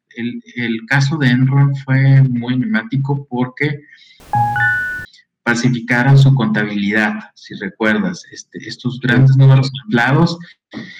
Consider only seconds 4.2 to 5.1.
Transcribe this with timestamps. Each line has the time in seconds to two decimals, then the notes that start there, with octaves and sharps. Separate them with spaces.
4.33 C2 A#2 G#5
4.56 F#6 A6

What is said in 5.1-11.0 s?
falsificaron su contabilidad, si recuerdas, este, estos grandes números inflados